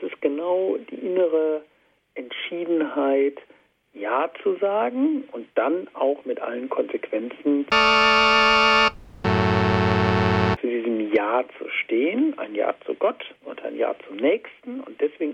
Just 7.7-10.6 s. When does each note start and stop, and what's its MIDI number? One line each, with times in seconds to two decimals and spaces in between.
7.72 8.88 57
7.72 8.88 74
7.72 8.88 85
7.72 8.88 87
7.72 8.88 89
9.24 10.54 42
9.24 10.54 45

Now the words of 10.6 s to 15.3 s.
zu diesem Ja zu stehen. Ein Ja zu Gott und ein Ja zum Nächsten und deswegen